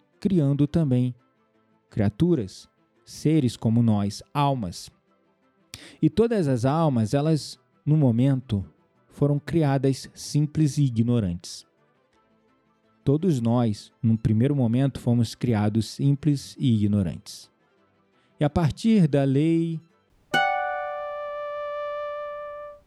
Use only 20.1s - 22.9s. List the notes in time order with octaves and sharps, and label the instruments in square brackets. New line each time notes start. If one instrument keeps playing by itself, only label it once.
[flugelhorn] D5 [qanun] F#5 [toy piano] G5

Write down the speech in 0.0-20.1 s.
criando também criaturas, seres como nós, almas. E todas as almas, elas, no momento, foram criadas simples e ignorantes. Todos nós, num primeiro momento, fomos criados simples e ignorantes. E a partir da lei,